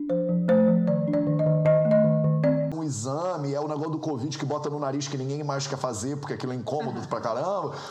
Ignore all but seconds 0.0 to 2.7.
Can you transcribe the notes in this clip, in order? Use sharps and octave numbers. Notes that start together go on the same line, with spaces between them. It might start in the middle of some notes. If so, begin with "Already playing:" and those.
Already playing: D4
F3 C5
F3
A3 C5
F3
D#3 D5
D4
D5
D#3
D#5
D#3
D#3 D#5
A3
D#5
D#3
D#3
C4 D5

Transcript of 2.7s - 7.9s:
um exame, é o negócio do Covid que bota no nariz que ninguém mais quer fazer porque aquilo é incômodo uhum. pra caramba.